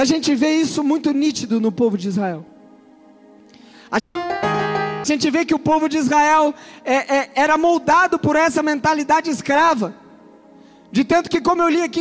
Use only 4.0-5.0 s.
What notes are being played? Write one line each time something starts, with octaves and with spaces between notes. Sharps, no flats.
F4
G4
D#3 G#3 D#4 G#4
G#4
G4
G4